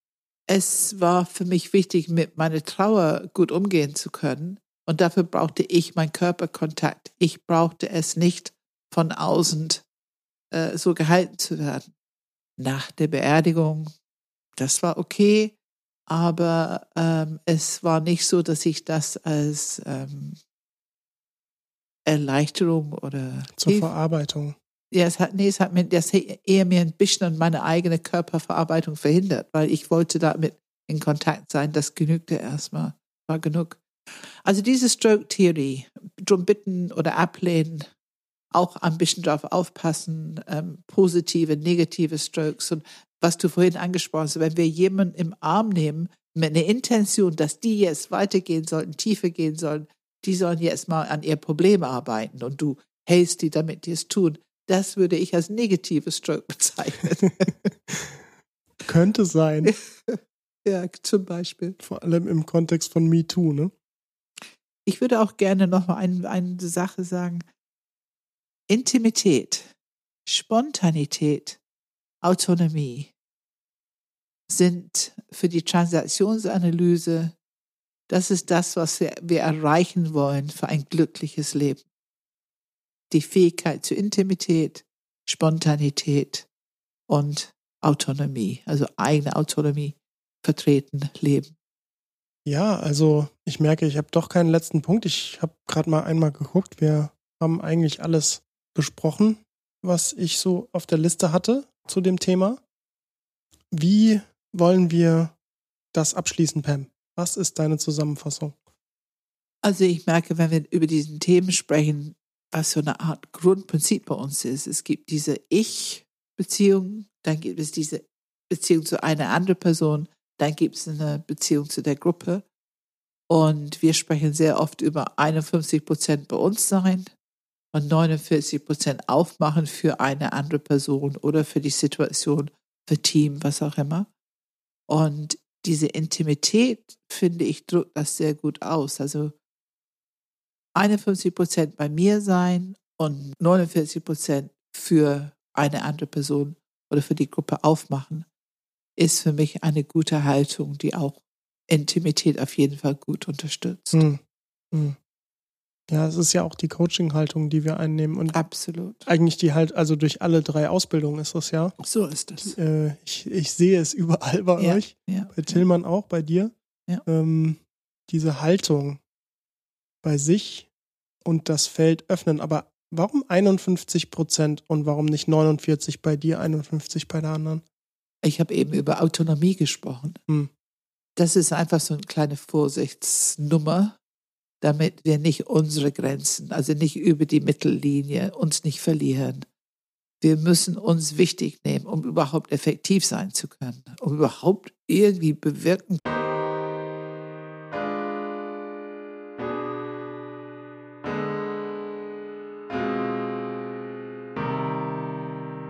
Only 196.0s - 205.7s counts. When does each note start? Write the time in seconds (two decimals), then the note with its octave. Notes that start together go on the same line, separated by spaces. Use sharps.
196.05 D#3 B3 D#4 G4 C5
197.72 G#3 D4 F4 B4
199.38 B2 B3 D4 G#4
201.04 D3 G#3 B3
202.70 B2 G#3 C4 F4
204.36 C3 D#3 G3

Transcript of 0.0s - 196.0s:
Es war für mich wichtig, mit meiner Trauer gut umgehen zu können. Und dafür brauchte ich meinen Körperkontakt. Ich brauchte es nicht von außen äh, so gehalten zu werden. Nach der Beerdigung, das war okay aber ähm, es war nicht so, dass ich das als ähm, Erleichterung oder zur Hilf Verarbeitung. Ja, es hat, nee, es hat mir das eher mir ein bisschen an meine eigene Körperverarbeitung verhindert, weil ich wollte damit in Kontakt sein. Das genügte erstmal, war genug. Also diese Stroke-Theorie, drum bitten oder ablehnen, auch ein bisschen drauf aufpassen, ähm, positive, negative Strokes und was du vorhin angesprochen hast, wenn wir jemanden im Arm nehmen mit einer Intention, dass die jetzt weitergehen sollten, tiefer gehen sollen, die sollen jetzt mal an ihr Problem arbeiten und du hältst die, damit die es tun. Das würde ich als negatives Stroke bezeichnen. Könnte sein. ja, zum Beispiel. Vor allem im Kontext von MeToo, ne? Ich würde auch gerne noch mal ein, eine Sache sagen. Intimität, Spontanität, Autonomie sind für die Transaktionsanalyse, das ist das, was wir, wir erreichen wollen für ein glückliches Leben. Die Fähigkeit zur Intimität, Spontanität und Autonomie, also eigene Autonomie vertreten, leben. Ja, also ich merke, ich habe doch keinen letzten Punkt. Ich habe gerade mal einmal geguckt. Wir haben eigentlich alles besprochen, was ich so auf der Liste hatte zu dem Thema. Wie wollen wir das abschließen, Pam? Was ist deine Zusammenfassung? Also ich merke, wenn wir über diesen Themen sprechen, was so eine Art Grundprinzip bei uns ist. Es gibt diese Ich-Beziehung, dann gibt es diese Beziehung zu einer anderen Person, dann gibt es eine Beziehung zu der Gruppe. Und wir sprechen sehr oft über 51 Prozent bei uns sein und 49 Prozent aufmachen für eine andere Person oder für die Situation, für Team, was auch immer. Und diese Intimität, finde ich, drückt das sehr gut aus. Also 51 Prozent bei mir sein und 49 Prozent für eine andere Person oder für die Gruppe aufmachen, ist für mich eine gute Haltung, die auch Intimität auf jeden Fall gut unterstützt. Hm. Hm. Ja, es ist ja auch die Coaching-Haltung, die wir einnehmen. Und Absolut. Eigentlich die halt, also durch alle drei Ausbildungen ist das ja. So ist das. Äh, ich, ich sehe es überall bei ja, euch. Ja, bei Tillmann ja. auch, bei dir. Ja. Ähm, diese Haltung bei sich und das Feld öffnen. Aber warum 51 Prozent und warum nicht 49 bei dir, 51 bei der anderen? Ich habe eben über Autonomie gesprochen. Hm. Das ist einfach so eine kleine Vorsichtsnummer, damit wir nicht unsere Grenzen, also nicht über die Mittellinie, uns nicht verlieren. Wir müssen uns wichtig nehmen, um überhaupt effektiv sein zu können, um überhaupt irgendwie bewirken